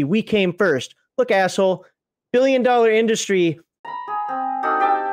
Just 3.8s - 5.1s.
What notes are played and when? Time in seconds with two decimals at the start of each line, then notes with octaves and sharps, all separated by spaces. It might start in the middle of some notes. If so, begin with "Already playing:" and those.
3.85 A#5 B5
4.08 G#4
4.29 C4
4.63 D4 D#4 F#4 A4
4.80 G4 G5 A5 E6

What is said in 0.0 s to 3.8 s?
We came first. Look, asshole. Billion dollar industry